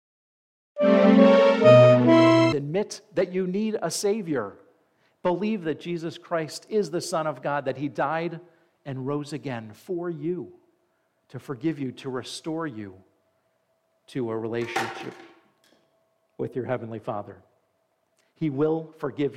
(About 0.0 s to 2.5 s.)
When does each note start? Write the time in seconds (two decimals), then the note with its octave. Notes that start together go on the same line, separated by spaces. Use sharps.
0.79 G3 A3 C4 D5
1.17 A4 A#4 C#5
1.63 B2 D#5
2.06 E4 C6 E6